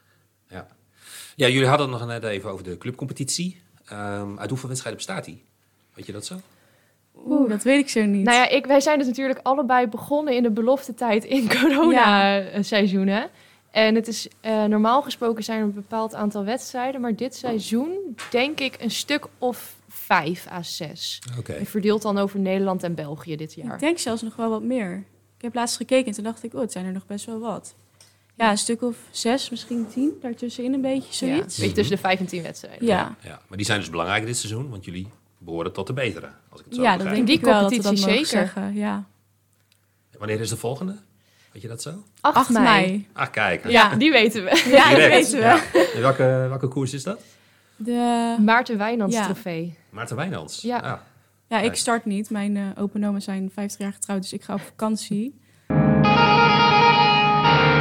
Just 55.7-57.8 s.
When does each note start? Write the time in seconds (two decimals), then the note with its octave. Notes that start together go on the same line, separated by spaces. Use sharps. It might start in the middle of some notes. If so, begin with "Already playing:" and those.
Already playing: D#2 D3 G#3 C4
56.05 G#4
56.17 A#4
56.26 G#4
56.37 A#4
56.49 G#4
56.59 A#4
56.71 G#4
56.82 A#4
56.93 G#4
57.44 D#2 D3 G3 C4 A#4